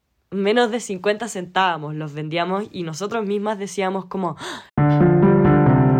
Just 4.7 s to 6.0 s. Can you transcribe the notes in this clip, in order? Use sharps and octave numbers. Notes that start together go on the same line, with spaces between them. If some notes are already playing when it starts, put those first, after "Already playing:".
D3
F3
G3
D3
C3